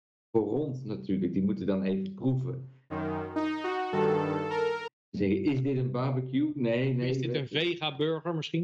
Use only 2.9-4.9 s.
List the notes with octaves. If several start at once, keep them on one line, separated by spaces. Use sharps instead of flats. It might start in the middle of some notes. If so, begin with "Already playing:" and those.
Already playing: F#2 D#3
D#4
F#4
G2 D#3 A4
A#4